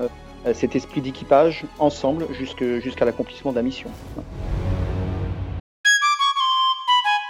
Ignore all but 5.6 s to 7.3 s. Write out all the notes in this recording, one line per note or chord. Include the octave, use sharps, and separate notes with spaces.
G#6
D6
C#6
C#6
C6
B5
G#5